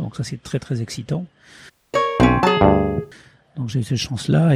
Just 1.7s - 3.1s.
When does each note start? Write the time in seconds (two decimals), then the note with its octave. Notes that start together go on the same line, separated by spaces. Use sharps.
1.94 A#4 C#5
2.20 B1 C4 C#4
2.43 F#3 G#4 A5
2.61 D2 G2